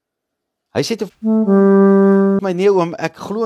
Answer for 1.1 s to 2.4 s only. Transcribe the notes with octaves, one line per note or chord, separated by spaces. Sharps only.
A3
G3